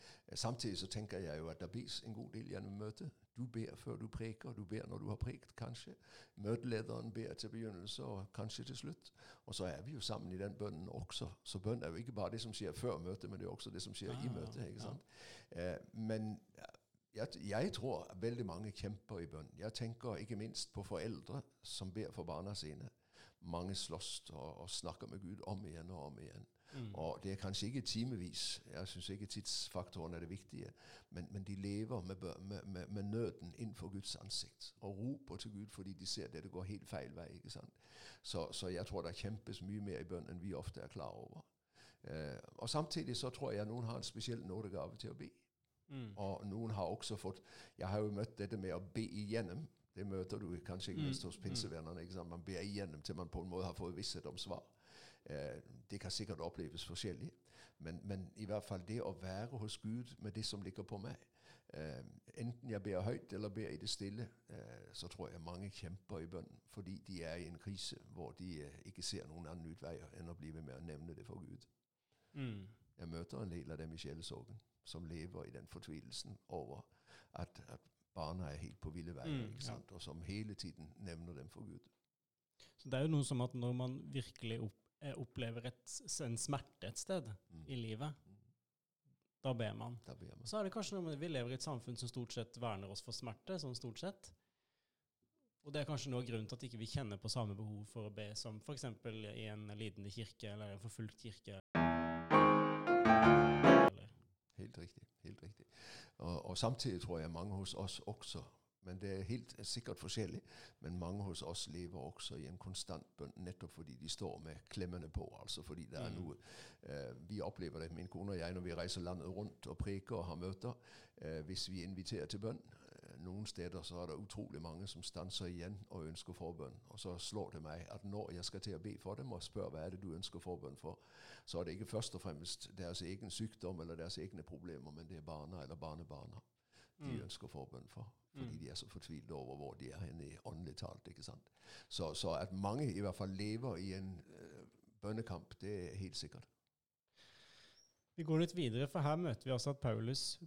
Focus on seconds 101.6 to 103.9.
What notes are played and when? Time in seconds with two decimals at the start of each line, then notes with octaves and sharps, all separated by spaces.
101.75 E2
102.31 D#3 G#3 C4 C#6
102.87 F4
103.05 A2 G5
103.22 D2 F4
103.63 C#3 E3 F3 G3 A3 C#4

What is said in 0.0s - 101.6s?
Samtidig så tenker jeg jo at det bes en god del gjennom møtet. Du ber før du preker, du ber når du har prekt, kanskje. Møtelederen ber til begynnelse og kanskje til slutt. Og så er vi jo sammen i den bønnen også. Så bønn er jo ikke bare det som skjer før møtet, men det er også det som skjer ah, i møtet. ikke sant? Ja. Eh, men jeg, jeg, tror veldig mange kjemper i bønn. Jeg tenker ikke minst på foreldre som ber for barna sine. Mange slåss og, og snakker med Gud om igjen og om igjen. Mm. Og det er kanskje ikke timevis. Jeg syns ikke tidsfaktoren er det viktige. Men, men de lever med, med, med, med, nøden innenfor Guds ansikt og roper til Gud fordi de ser det. det går helt feil vei. ikke sant? Så, så jeg tror det kjempes mye mer i bønn enn vi ofte er klar over. Eh, og Samtidig så tror jeg noen har en spesiell nådegave til å be. Mm. Og noen har også fått Jeg har jo møtt dette med å be igjennom. Det møter du kanskje ikke minst mm. hos pinsevennerne. Man ber igjennom til man på en måte har fått visshet om svar. Eh, det kan sikkert oppleves forskjellig, men, men, i hvert fall det å være hos Gud med det som ligger på meg eh, Enten jeg ber høyt eller ber i det stille, eh, så tror jeg mange kjemper i bønnen fordi de er i en krise hvor de ikke ser noen annen utvei enn å bli med å nevne det for Gud. Mm. Jeg møter en del av dem i sjelesorgen som lever i den fortvilelsen over at, at barna er helt på ville veier, mm, ja. og som hele tiden nevner dem for Gud. Så Det er jo noe som at når man virkelig opp, opplever et, en smerte et sted mm. i livet, da ber, da ber man. Så er det kanskje noe med Vi lever i et samfunn som stort sett verner oss for smerte, sånn stort sett. Og det er kanskje noe av grunnen til at ikke vi ikke kjenner på samme behov for å be som f.eks. i en lidende kirke eller en forfulgt kirke.